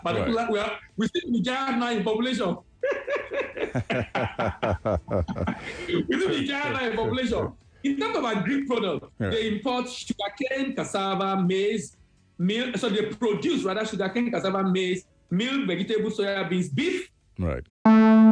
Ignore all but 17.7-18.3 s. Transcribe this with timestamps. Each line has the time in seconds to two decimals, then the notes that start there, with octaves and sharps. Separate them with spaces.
17.85 A3